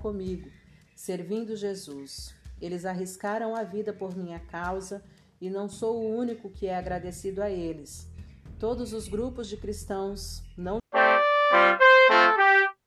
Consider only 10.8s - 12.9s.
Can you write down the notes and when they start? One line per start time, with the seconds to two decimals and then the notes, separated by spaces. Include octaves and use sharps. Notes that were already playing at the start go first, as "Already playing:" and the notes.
10.94 A3 C4 G4 D5
11.51 G3 C4 F4
11.80 C5
12.08 A3 C4 F4 A4
12.38 G4